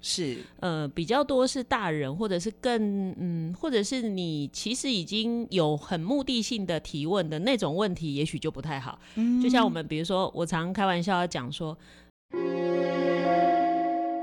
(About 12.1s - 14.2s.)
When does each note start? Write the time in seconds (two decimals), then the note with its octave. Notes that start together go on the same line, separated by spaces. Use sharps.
12.34 F3 C#4 F4 G4
13.23 E4 F5